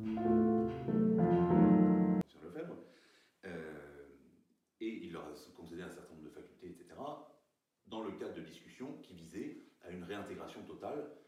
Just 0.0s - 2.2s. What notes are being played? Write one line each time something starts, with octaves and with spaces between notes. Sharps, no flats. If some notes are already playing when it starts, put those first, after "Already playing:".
Already playing: A2
F4
A3 F#4
C3
F#3 A3
F2 F4
D#3 F#3 A3